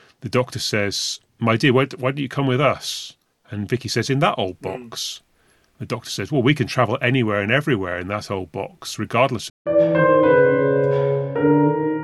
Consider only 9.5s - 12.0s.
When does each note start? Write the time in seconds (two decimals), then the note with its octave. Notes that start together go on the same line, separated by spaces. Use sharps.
9.66 E3 D5
9.95 D#3 C5
10.23 C#3 B4
10.51 C#3
11.36 D3 A#4
11.64 D#3